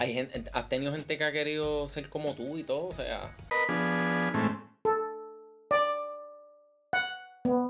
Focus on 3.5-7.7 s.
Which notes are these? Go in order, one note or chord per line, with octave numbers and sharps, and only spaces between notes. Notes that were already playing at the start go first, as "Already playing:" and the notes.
A#4 B4 D#5 B5
F3 B3 D4 G#4
A2 E3 G#3 A3 C4 C#4
A4
D5
F#5
B3